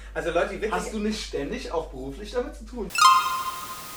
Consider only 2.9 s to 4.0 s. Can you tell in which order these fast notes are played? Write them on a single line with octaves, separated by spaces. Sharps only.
E7 F6 D#6 C6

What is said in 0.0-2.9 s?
Also Leute, die wirklich. Hast du nicht ständig auch beruflich damit zu tun?